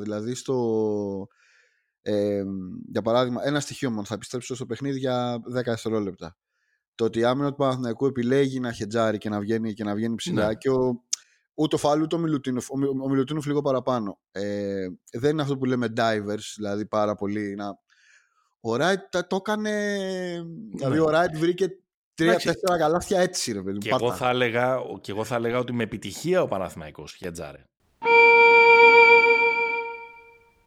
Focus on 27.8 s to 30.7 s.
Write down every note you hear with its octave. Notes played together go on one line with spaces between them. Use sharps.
A#4 D7